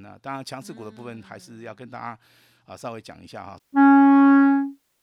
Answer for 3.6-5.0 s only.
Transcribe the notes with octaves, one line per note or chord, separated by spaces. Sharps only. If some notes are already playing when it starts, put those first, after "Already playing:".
C#4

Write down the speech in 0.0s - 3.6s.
那当然强势股的部分还是要跟大家啊稍微讲一下哈。